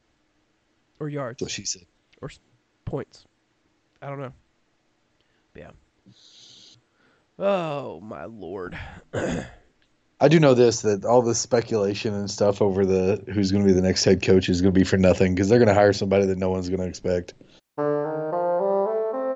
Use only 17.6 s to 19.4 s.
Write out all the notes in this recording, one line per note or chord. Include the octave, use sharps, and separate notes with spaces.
D3
D#3
F3
G3
A3
C4